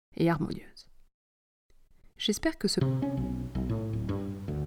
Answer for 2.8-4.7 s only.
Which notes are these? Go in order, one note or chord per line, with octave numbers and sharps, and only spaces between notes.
C3
C#4
B1
B1
A2
D1
G2
D2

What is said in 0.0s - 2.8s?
et harmonieuse. J'espère que ce